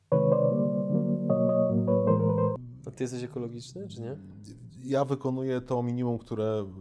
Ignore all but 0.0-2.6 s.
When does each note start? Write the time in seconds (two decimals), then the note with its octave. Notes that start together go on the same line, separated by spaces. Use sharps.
0.12 C3 D#3 G#3 B4 C#5
0.32 C5 D5
0.51 D3 G3 A#3
0.90 D3 F#3 A#3
1.29 B2 F#3 A#3 C#5 D#5
1.49 C#5 D#5
1.69 A2 F#3 A#3
1.88 B4 C#5
2.07 A2 E3 G#3 A#4 C5
2.20 A#4
2.29 B4
2.38 C5